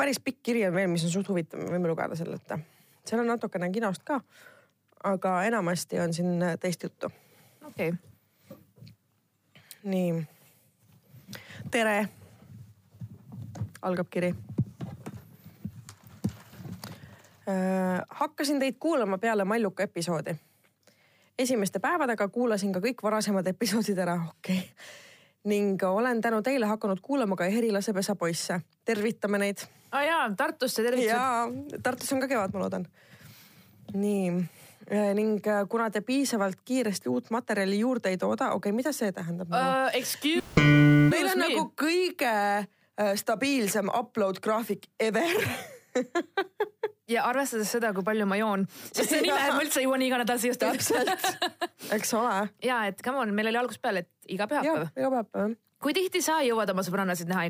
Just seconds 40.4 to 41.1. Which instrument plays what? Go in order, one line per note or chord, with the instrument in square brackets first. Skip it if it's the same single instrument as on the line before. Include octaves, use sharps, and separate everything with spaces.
[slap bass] D3